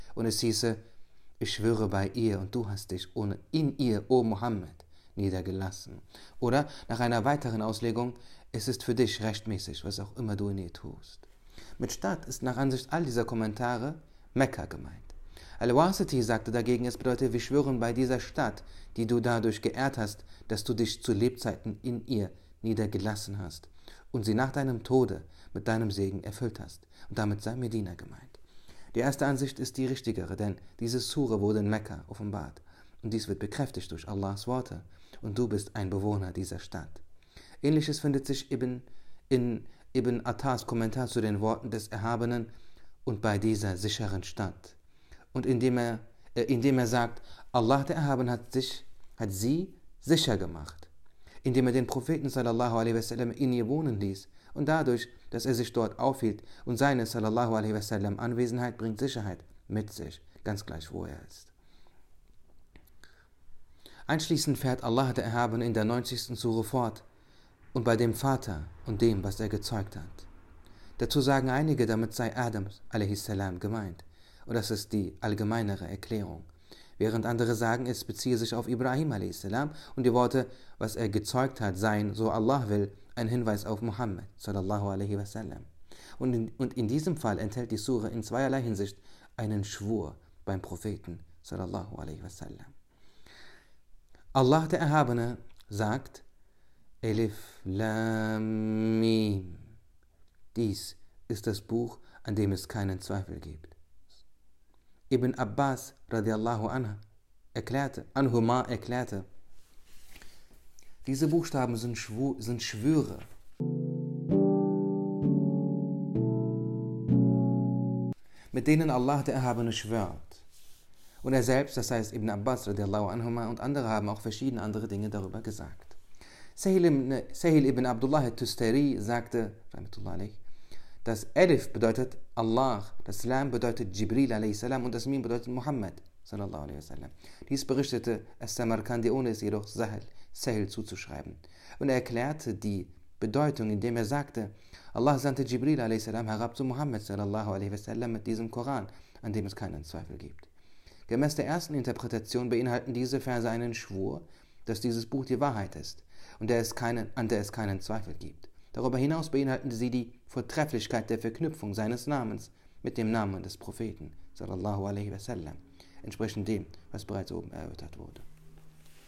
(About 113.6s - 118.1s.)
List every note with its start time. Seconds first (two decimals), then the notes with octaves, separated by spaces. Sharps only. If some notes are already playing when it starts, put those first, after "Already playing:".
Already playing: C#3 E3 B3 F#4 A4
114.29 E3 G3 D4 G4
115.22 D3 F#3 A3 C#4
116.15 B2 A3 E4 A4
117.09 B2 F#3 A3 C#4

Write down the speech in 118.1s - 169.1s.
mit denen Allah der Erhabene schwört. Und er selbst, das heißt Ibn Abbas radiallahu anhuma und andere haben auch verschiedene andere Dinge darüber gesagt. Sahil ibn, Sahil ibn Abdullah al-Tustari sagte, das Elif bedeutet Allah, das Lam bedeutet Jibril a.s. und das Mim bedeutet Muhammad. Dies berichtete As-Samarkandi, ohne es jedoch Sahel, Sahil zuzuschreiben. Und er erklärte die Bedeutung, indem er sagte, Allah sandte Jibril a.s. herab zu Muhammad mit diesem Koran, an dem es keinen Zweifel gibt. Gemäß der ersten Interpretation beinhalten diese Verse einen Schwur, dass dieses Buch die Wahrheit ist und der es keinen, an der es keinen Zweifel gibt. Darüber hinaus beinhalten sie die Vortrefflichkeit der Verknüpfung seines Namens mit dem Namen des Propheten, sallallahu alaihi wasallam, entsprechend dem, was bereits oben erörtert wurde.